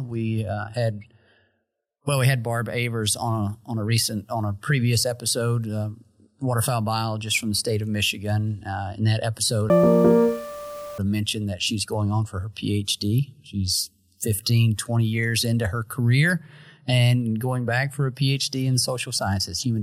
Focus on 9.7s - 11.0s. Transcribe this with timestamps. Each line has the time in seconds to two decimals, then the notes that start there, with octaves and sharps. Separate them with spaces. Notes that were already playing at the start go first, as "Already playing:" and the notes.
Already playing: F3 D5
9.83 A#3
10.04 A#3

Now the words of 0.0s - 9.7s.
We uh, had well, we had Barb Avers on a on a recent on a previous episode. Uh, waterfowl biologist from the state of Michigan. Uh, in that episode,